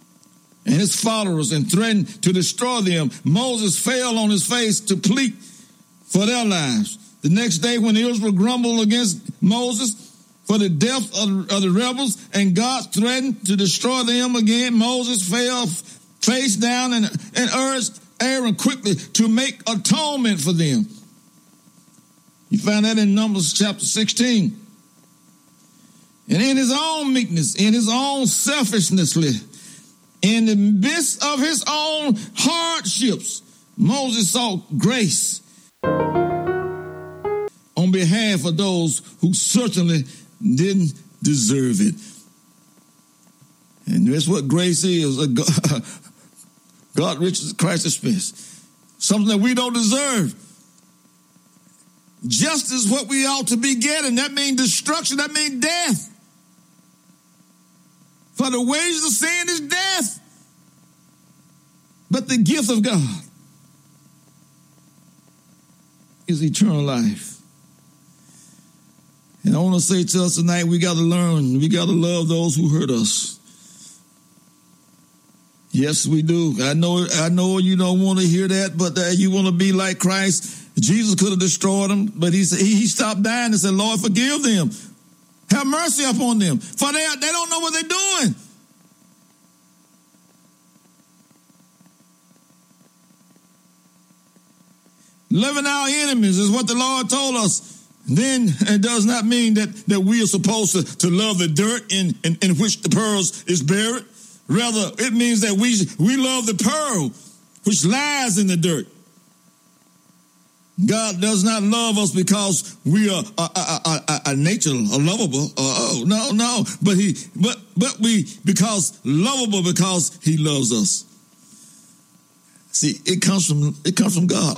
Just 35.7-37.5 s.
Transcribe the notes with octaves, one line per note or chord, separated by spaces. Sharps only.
F#2 D#3 A#3 C5
A#4
F4
F4
F#4
F#4
G#4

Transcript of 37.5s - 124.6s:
on behalf of those who certainly didn't deserve it. And that's what grace is. God, God riches Christ expense. Something that we don't deserve. Justice what we ought to be getting. That means destruction. That means death. For the wages of sin is death. But the gift of God is eternal life. And I want to say to us tonight, we got to learn. We got to love those who hurt us. Yes, we do. I know. I know you don't want to hear that, but that you want to be like Christ. Jesus could have destroyed them, but he said, he stopped dying and said, "Lord, forgive them. Have mercy upon them, for they they don't know what they're doing." Loving our enemies is what the Lord told us. Then it does not mean that, that we are supposed to, to love the dirt in, in, in which the pearls is buried. Rather, it means that we, we love the pearl which lies in the dirt. God does not love us because we are a, a, a, a nature a lovable. Uh, oh no, no, but he, but but we because lovable because he loves us. See, it comes from it comes from God.